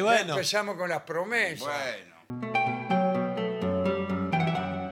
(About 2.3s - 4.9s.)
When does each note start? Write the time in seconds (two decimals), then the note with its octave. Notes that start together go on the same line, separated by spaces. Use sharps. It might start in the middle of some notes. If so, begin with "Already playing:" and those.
Already playing: B2
2.42 A3
2.55 G5
2.66 B2
2.90 F#3 G5
3.15 B2
3.37 A3
3.62 F#2
3.85 G3
4.09 F#2
4.32 E3 G5
4.40 F#5
4.47 E5
4.55 F#2 F#5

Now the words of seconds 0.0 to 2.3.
Y bueno. Ya empezamos con las promesas. Bueno.